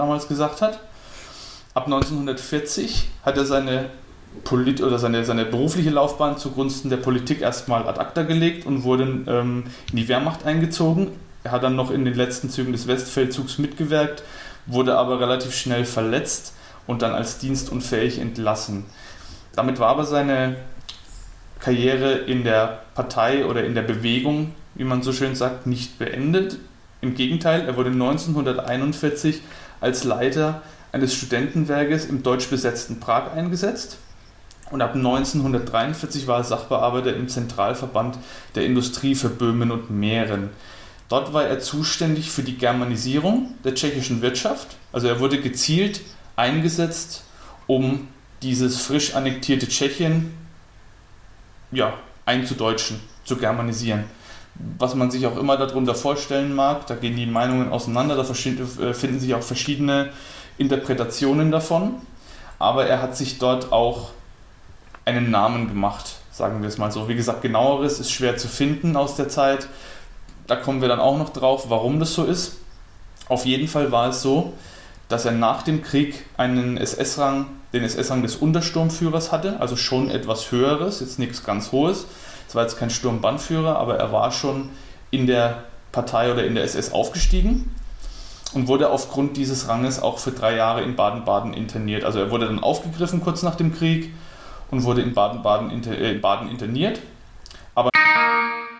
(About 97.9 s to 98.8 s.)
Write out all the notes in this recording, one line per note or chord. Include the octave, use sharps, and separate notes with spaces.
D#4
D#4
A#3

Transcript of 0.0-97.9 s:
damals gesagt hat. Ab 1940 hat er seine, Polit oder seine, seine berufliche Laufbahn zugunsten der Politik erstmal ad acta gelegt und wurde ähm, in die Wehrmacht eingezogen. Er hat dann noch in den letzten Zügen des Westfeldzugs mitgewirkt, wurde aber relativ schnell verletzt und dann als dienstunfähig entlassen. Damit war aber seine Karriere in der Partei oder in der Bewegung, wie man so schön sagt, nicht beendet. Im Gegenteil, er wurde 1941 als Leiter eines Studentenwerkes im deutsch besetzten Prag eingesetzt und ab 1943 war er Sachbearbeiter im Zentralverband der Industrie für Böhmen und Mähren. Dort war er zuständig für die Germanisierung der tschechischen Wirtschaft. Also er wurde gezielt eingesetzt, um dieses frisch annektierte Tschechien ja, einzudeutschen, zu germanisieren. Was man sich auch immer darunter vorstellen mag, da gehen die Meinungen auseinander, da äh, finden sich auch verschiedene Interpretationen davon. Aber er hat sich dort auch einen Namen gemacht, sagen wir es mal so. Wie gesagt, genaueres ist schwer zu finden aus der Zeit. Da kommen wir dann auch noch drauf, warum das so ist. Auf jeden Fall war es so, dass er nach dem Krieg einen SS-Rang, den SS-Rang des Untersturmführers hatte, also schon etwas höheres, jetzt nichts ganz hohes. Es war jetzt kein Sturmbannführer, aber er war schon in der Partei oder in der SS aufgestiegen und wurde aufgrund dieses Ranges auch für drei Jahre in Baden-Baden interniert. Also er wurde dann aufgegriffen kurz nach dem Krieg und wurde in Baden-Baden inter, äh, Baden interniert, aber